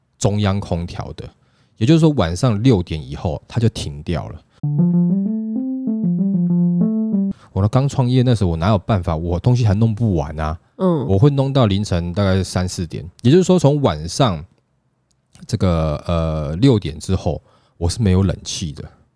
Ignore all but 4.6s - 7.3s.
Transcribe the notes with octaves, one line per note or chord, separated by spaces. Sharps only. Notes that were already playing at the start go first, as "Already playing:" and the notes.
D3
F3
F3
G3
A3
C4
A3
F3
G3
F3
F3
A3
G3